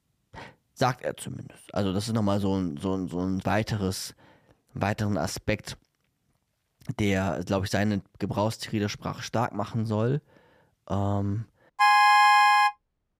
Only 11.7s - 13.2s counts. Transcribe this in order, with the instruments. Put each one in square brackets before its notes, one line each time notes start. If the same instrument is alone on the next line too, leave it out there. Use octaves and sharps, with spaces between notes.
[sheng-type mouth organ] G#5 C6